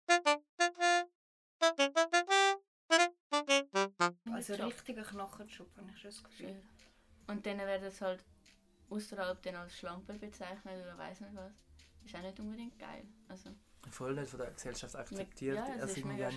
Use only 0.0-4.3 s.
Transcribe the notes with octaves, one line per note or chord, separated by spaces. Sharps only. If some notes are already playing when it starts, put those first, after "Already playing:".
F4
D4
F4
F4
E4
C#4
E4
F4
G4
E4
F4
D4
C#4
G3
F3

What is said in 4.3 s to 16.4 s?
Also Job. richtiger Knochenjob, habe ich schon das Gefühl. Ja. Und dann werden es halt außerhalb dann als Schlampe bezeichnet oder weiß nicht was. Ist auch nicht unbedingt geil. Also, voll nicht von der Gesellschaft akzeptiert. Ja, das also habe ich schade.